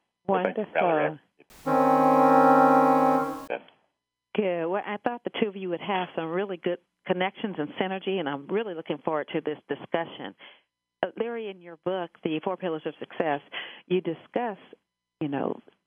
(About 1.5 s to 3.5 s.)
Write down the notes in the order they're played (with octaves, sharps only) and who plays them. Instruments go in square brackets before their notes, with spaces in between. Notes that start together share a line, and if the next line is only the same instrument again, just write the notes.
[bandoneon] D#3 C4 C#4